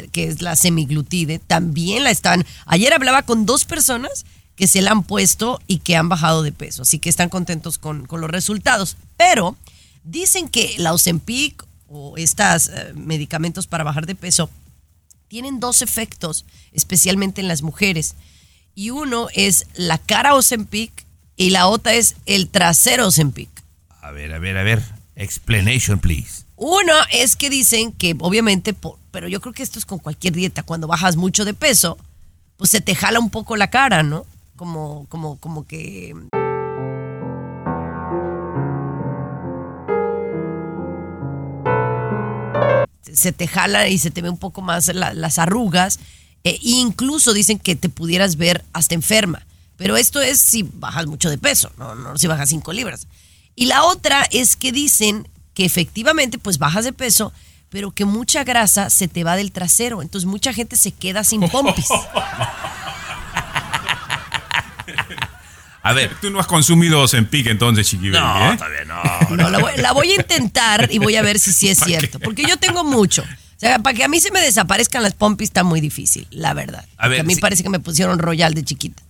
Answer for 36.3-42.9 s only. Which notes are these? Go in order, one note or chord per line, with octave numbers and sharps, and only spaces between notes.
F1 G4 A4
C3
F1
E2
F3
C#3
F1
F2
G3 G#4 A#4
E3
F2
C#3
B1 A4 B4
G#3
B1 D5
C#5
C5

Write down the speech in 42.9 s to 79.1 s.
se te jala y se te ve un poco más la- las arrugas. E incluso dicen que te pudieras ver hasta enferma. Pero esto es si bajas mucho de peso, no, no si bajas 5 libras. Y la otra es que dicen que efectivamente pues bajas de peso, pero que mucha grasa se te va del trasero. Entonces mucha gente se queda sin pompis. A ver. Tú no has consumido Ozempic entonces, Chiqui Baby, No, ¿eh? todavía no. No, la voy, la voy a intentar y voy a ver si sí es cierto. Porque yo tengo mucho. O sea, para que a mí se me desaparezcan las pompis está muy difícil, la verdad. A ver, a mí parece que me pusieron royal de chiquita.